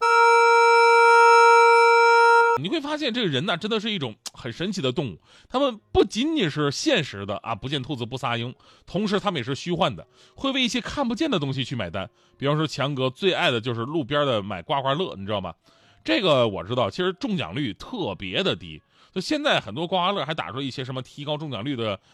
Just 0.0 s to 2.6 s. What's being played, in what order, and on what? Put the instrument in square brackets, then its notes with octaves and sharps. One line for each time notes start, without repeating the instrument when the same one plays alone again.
[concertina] A#4 E6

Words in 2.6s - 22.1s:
你会发现这个人呢，真的是一种很神奇的动物。他们不仅仅是现实的啊，不见兔子不撒鹰，同时他们也是虚幻的，会为一些看不见的东西去买单。比方说，强哥最爱的就是路边的买刮刮乐，你知道吗？这个我知道，其实中奖率特别的低。就现在很多刮刮乐还打出一些什么提高中奖率的